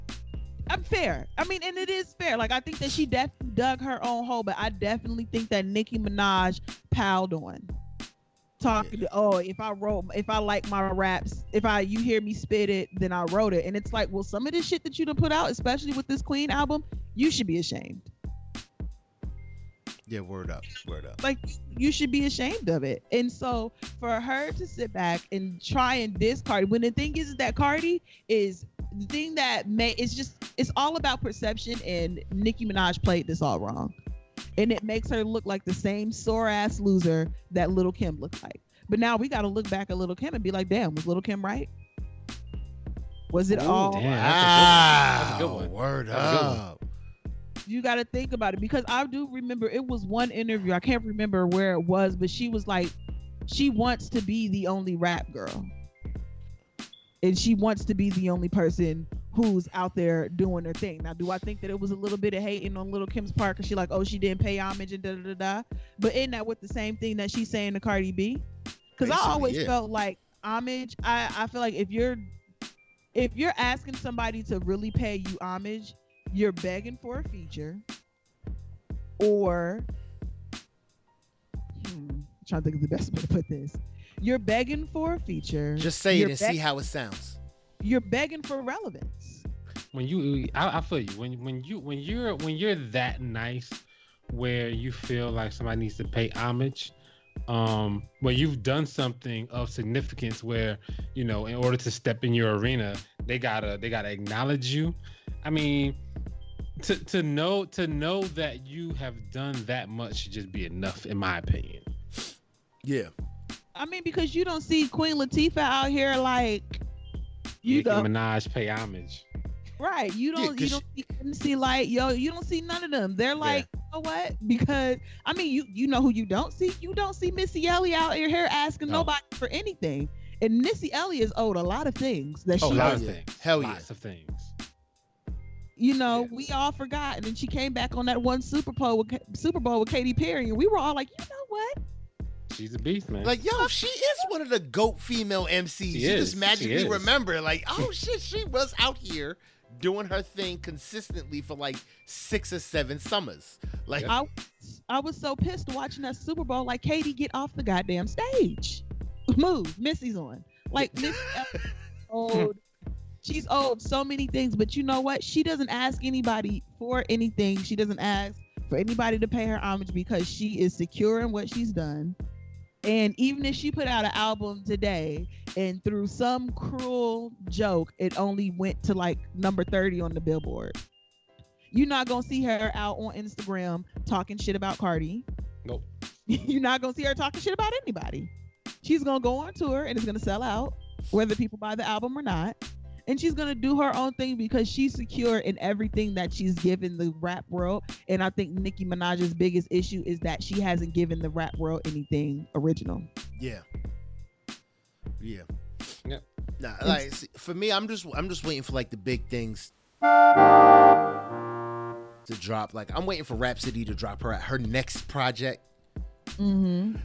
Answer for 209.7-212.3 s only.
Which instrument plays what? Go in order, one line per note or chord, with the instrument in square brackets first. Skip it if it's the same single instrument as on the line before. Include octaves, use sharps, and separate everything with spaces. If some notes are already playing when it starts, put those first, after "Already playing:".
[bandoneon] D4 F5
G#2 D#3 A#3 D4 G4
A#2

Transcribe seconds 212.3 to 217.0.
to drop. Like I'm waiting for Rapsody to drop her her next project. Mm-hmm.